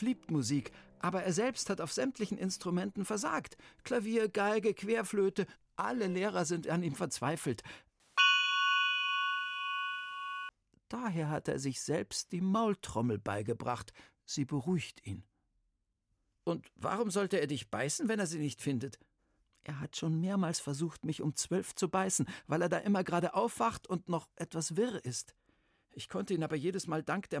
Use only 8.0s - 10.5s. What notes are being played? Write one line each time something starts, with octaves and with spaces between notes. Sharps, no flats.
C#6 F#6 D#7 F7 F#7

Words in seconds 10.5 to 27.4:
Daher hat er sich selbst die Maultrommel beigebracht. Sie beruhigt ihn. Und warum sollte er dich beißen, wenn er sie nicht findet? Er hat schon mehrmals versucht, mich um zwölf zu beißen, weil er da immer gerade aufwacht und noch etwas wirr ist. Ich konnte ihn aber jedes Mal dank der